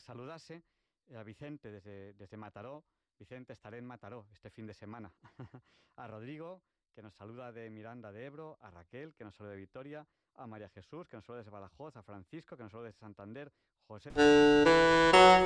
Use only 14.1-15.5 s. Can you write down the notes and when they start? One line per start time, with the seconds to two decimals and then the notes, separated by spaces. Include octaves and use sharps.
14.18 D3
14.65 E3
15.13 F#3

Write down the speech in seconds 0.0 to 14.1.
saludase. A Vicente desde, desde Mataró. Vicente, estaré en Mataró este fin de semana. a Rodrigo, que nos saluda de Miranda de Ebro. A Raquel, que nos saluda de Vitoria. A María Jesús, que nos saluda desde Badajoz. A Francisco, que nos saluda desde Santander. José